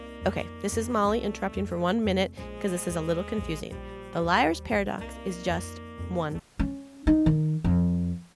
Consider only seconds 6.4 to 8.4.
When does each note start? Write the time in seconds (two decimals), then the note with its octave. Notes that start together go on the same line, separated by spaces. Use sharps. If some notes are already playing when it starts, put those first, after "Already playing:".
6.59 C#4
7.07 D#4
7.26 D#3
7.64 F2